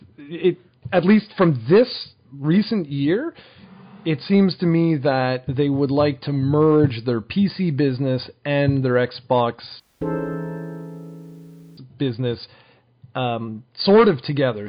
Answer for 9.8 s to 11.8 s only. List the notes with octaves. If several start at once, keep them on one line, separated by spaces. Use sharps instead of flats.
E3 C#4 D#4 G#4 A4 C5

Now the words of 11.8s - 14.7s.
business um, sort of together.